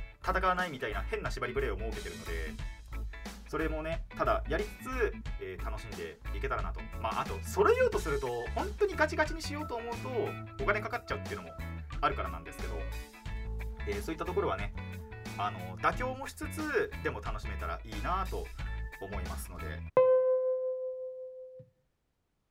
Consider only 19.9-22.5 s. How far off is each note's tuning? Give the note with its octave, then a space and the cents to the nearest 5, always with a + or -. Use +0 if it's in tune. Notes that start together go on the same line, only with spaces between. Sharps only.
C5 -30